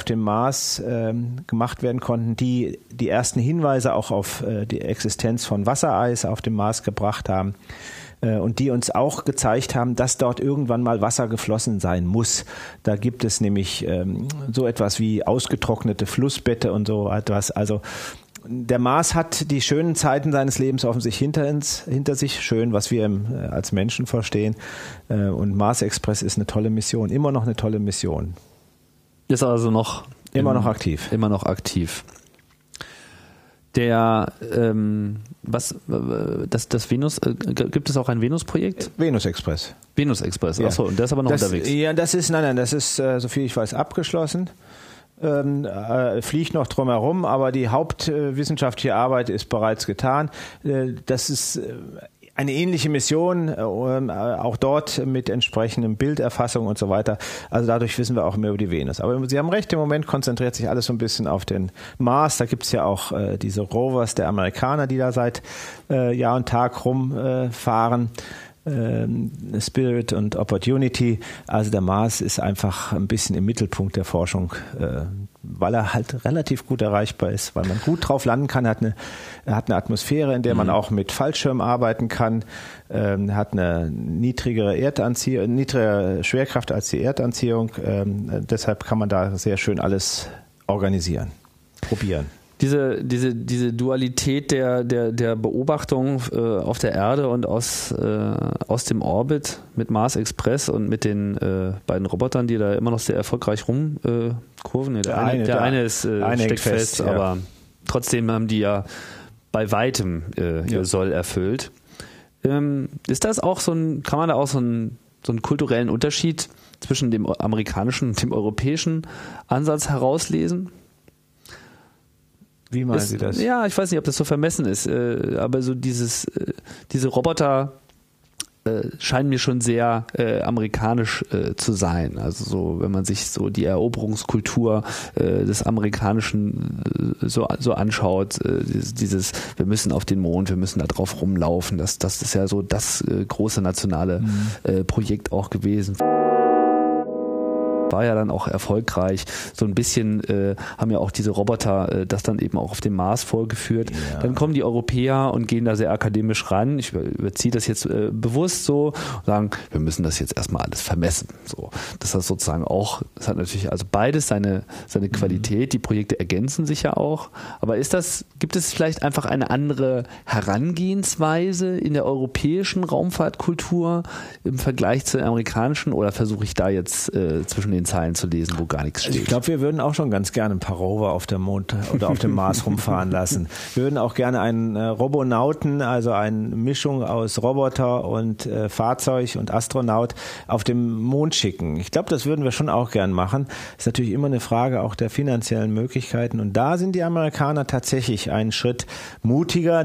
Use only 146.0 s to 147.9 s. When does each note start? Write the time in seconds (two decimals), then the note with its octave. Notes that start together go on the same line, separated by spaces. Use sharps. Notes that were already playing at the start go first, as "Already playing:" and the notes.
Already playing: D#2 D#3 B3
146.14 F#4
147.03 D#2 D#3 G#3 B3